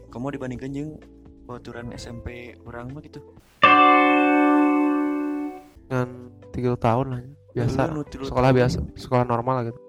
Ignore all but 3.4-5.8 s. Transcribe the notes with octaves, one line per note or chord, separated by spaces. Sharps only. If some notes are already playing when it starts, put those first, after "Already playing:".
D4 F#4 C5 D5